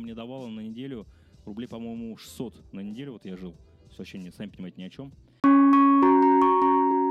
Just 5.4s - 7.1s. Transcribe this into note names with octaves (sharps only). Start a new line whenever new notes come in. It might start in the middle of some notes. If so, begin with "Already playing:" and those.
C#4 C#6
C#4 C#6
F#4 A#5
A#5
F#4
C#6
C#4 A#5
F#4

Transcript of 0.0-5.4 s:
мне давала на неделю рублей, по-моему, 600 на неделю. Вот я жил. Все вообще, не, сами понимаете, ни о чем.